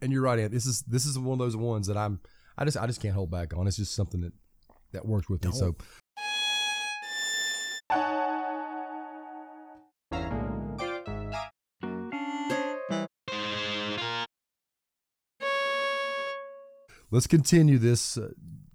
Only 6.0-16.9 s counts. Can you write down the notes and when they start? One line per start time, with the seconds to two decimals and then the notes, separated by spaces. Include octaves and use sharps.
6.21 G#5
7.08 A6
7.90 D#4 C#5 F#5 G#5 A5
10.11 G1 E2 C#4 E5 F5 A#5
10.31 B1 A2 D3 G#3 A#3
10.78 F4 C5 D5 G5 D6
11.06 G#1 G#2 E5
11.32 E5 F5 G#5 A#5 D6 D#6
11.83 F#2 A#3 F#4
12.12 C#4 D4 F5
12.50 C5 C#5 D#5
12.90 E3 G3
13.28 G#3 C5
13.98 F4 A#4
15.42 C#5